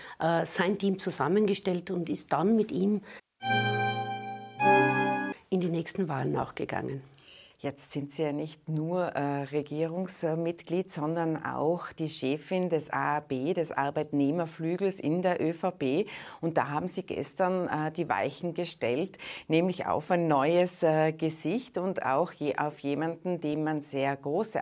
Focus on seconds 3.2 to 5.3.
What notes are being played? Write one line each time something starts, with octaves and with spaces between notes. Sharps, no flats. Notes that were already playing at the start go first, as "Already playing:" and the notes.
A#2 G#3 C4 G5
C3 G3 D4 G#5
G#5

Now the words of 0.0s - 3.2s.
äh, sein Team zusammengestellt und ist dann mit ihm